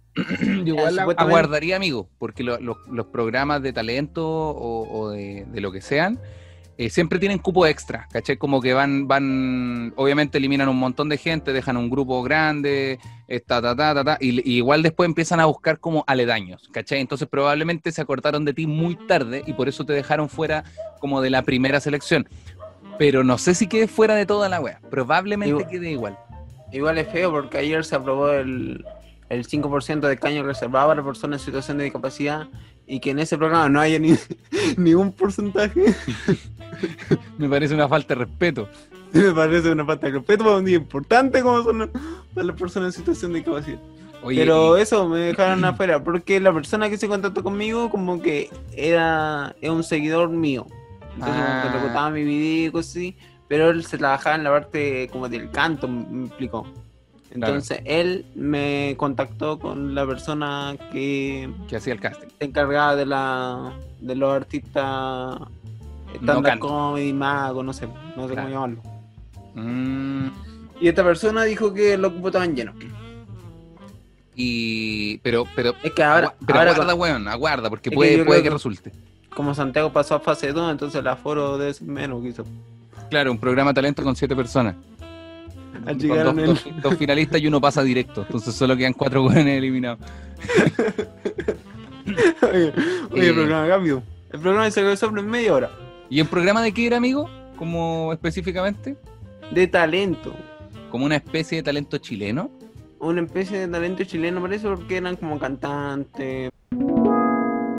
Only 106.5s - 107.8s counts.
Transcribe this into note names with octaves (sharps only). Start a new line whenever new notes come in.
B3
C#4
E4
A#3
G#4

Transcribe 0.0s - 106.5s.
igual aguardaría, amigo, porque lo- los- los programas de talento o, o de, de lo que sean, eh, siempre tienen cupo extra, ¿cachai? Como que van, van, obviamente eliminan un montón de gente, dejan un grupo grande, eh, ta, ta, ta, ta, ta, y, y igual después empiezan a buscar como aledaños, ¿cachai? Entonces probablemente se acordaron de ti muy tarde y por eso te dejaron fuera como de la primera selección. Pero no sé si quede fuera de toda la wea, probablemente Igual- quede igual. Igual es feo porque ayer se aprobó el, el 5% de caño reservado para personas en situación de discapacidad y que en ese programa no haya ni, ni un porcentaje. Me parece una falta de respeto. Me parece una falta de respeto para un día importante como son para las personas en situación de discapacidad. Oye, Pero eso me dejaron afuera, porque la persona que se contactó conmigo como que era, era un seguidor mío. Entonces como que Ah. mi video y cosas así, pero él se trabajaba en la parte como del canto, me explicó. Entonces él me contactó con la persona que que hacía el casting. se encargaba de la de los artistas stand-up canto. comedy, mago, no sé, no sé Claro. cómo llamarlo. Mm, Y esta persona dijo que los cupos estaban llenos. y pero pero Es que ahora, pero ahora aguarda, weón, aguarda, porque Es que puede, puede que que- resulte. como Santiago pasó a fase 2, entonces el aforo debe ser menos quizás. Claro, un programa talento con siete personas. Al Con dos, el- dos- dos finalistas y uno pasa directo. Entonces solo quedan cuatro weones eliminados. Oye, oye, Eh. el programa cambio. El programa se resuelve en media hora. ¿Y el programa de qué era, amigo? Como específicamente, De talento. como una especie de talento chileno. Una especie de talento chileno parece porque eran como cantantes.